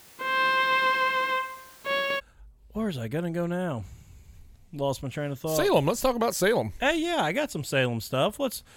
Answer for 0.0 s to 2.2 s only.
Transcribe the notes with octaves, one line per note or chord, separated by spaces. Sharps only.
C5
C#5